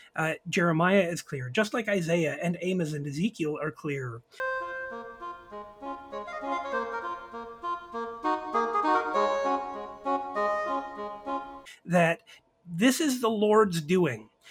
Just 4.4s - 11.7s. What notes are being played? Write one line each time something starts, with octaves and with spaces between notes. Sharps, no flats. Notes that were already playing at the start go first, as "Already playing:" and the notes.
Already playing: C5
F4
A#3
F4
G#3
C#4 F4
G#3 C#5
F5
D#5
C#4 F4
F5
C#5
A#3 C5
A#4
F4
A#3
F4
A#3
D#4 F#4
A#3 G#4
G#4
D#4 F#4
A#4
G#3 C#5
C#4 F#4
G#3
C#4 F#4
G#3 D#5
C#4 F4
G#3
C#4 F4